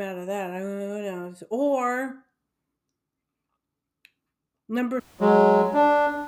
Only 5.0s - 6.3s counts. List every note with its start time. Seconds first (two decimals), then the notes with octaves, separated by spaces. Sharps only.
5.21 F#3 G#3
5.74 D4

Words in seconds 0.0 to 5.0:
out of that. I don't know. Or number